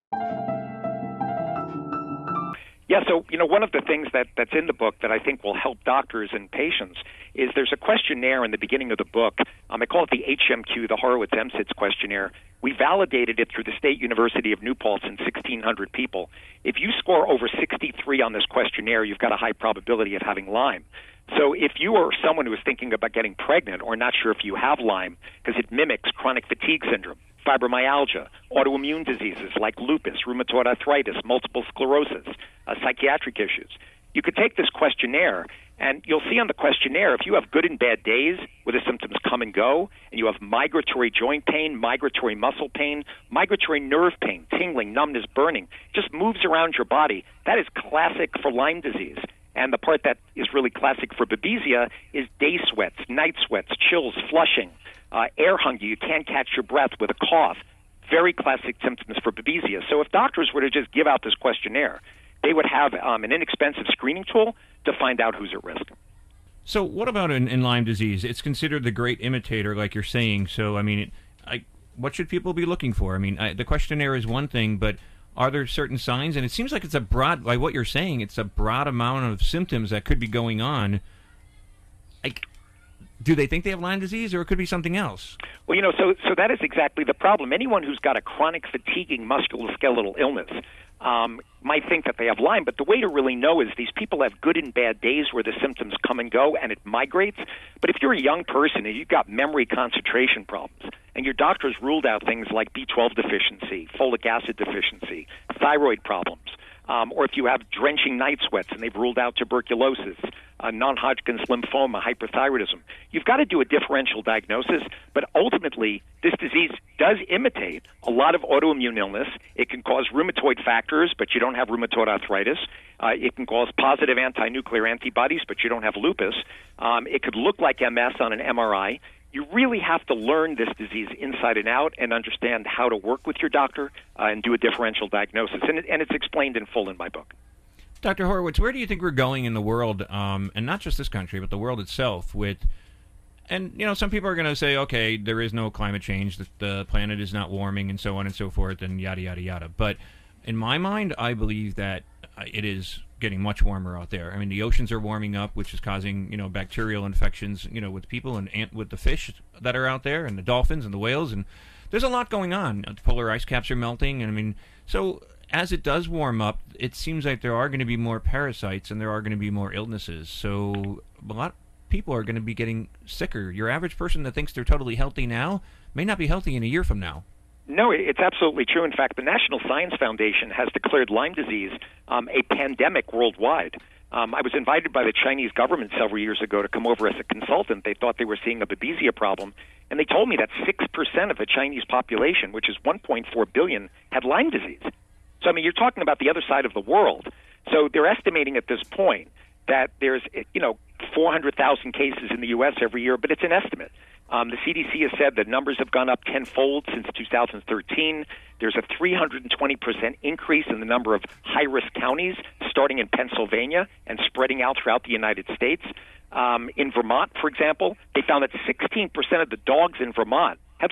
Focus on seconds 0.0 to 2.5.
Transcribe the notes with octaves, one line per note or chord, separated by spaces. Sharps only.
A3 G5
F5
C2 E5
F5
C2 E5
A3
C2 E5
C2
C2 G5
F5
E3 E5
F5
D2 E6
D3
D3 E6
D3
F3 E6
D6